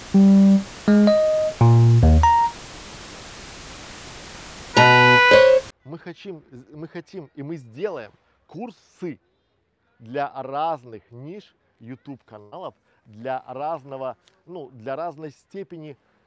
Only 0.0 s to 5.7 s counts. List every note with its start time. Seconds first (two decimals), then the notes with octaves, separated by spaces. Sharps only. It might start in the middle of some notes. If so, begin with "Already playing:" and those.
0.14 G3
0.88 G#3
1.07 D#5
1.61 A#2
2.03 D#2
2.23 A#5
4.77 B2 B4 A#5
5.31 C5 C#5